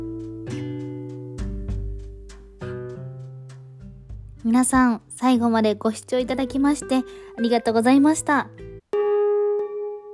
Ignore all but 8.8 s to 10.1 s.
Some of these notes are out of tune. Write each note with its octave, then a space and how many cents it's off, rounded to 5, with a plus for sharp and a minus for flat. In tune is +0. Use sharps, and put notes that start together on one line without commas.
G#4 -10
G#4 +0